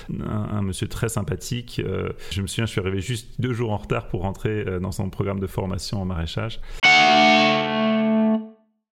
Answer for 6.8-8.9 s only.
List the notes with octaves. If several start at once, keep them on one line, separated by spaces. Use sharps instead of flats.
A3 F#5